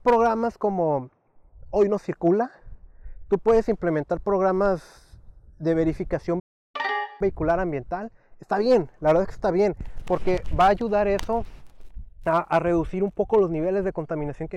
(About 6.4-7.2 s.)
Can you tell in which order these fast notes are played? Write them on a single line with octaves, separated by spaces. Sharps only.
D5 A#5 G4 G#4